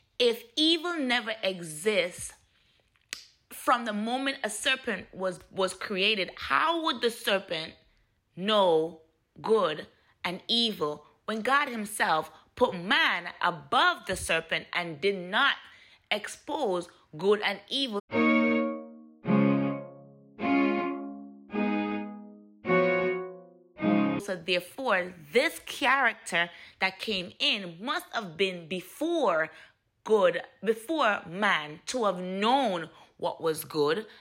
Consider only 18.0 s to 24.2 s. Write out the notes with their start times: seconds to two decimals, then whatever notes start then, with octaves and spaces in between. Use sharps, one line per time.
18.11 A#3 D#4 A#4 C#5
19.24 C#3 F3 G#3 C#4
20.38 G#3 C#4 F4
21.51 G#3 B3 D#4 G#4
22.64 F3 B3 F#4 C#5
23.78 C#3 F3 G#3 D#4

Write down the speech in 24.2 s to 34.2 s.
So therefore, this character that came in must have been before good, before man to have known what was good